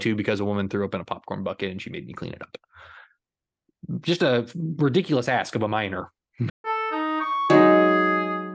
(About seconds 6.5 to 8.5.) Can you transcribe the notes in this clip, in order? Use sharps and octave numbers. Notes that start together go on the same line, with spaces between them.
A4
D#4
C#6
F#3 G#3 D#4 G#4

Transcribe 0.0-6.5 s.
2 because a woman threw up in a popcorn bucket and she made me clean it up. Just a ridiculous ask of a minor.